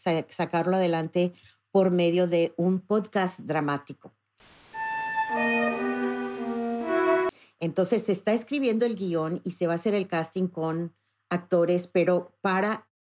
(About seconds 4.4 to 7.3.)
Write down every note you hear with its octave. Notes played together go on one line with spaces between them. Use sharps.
A5
A#3 D#5
B3 G4
A#3
E4 F#4